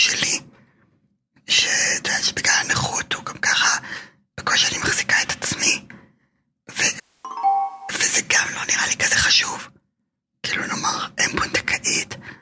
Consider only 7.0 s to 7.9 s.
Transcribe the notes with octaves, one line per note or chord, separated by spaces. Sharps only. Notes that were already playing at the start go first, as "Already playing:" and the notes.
C6
C#6
A#5
G5